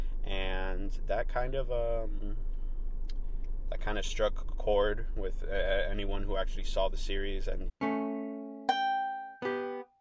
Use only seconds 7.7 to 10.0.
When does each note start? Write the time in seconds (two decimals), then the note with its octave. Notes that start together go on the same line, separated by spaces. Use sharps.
7.81 A3 C#4
8.69 G5
9.42 B3 G4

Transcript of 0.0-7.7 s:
and that kind of um, that kind of struck a chord with uh, anyone who actually saw the series, and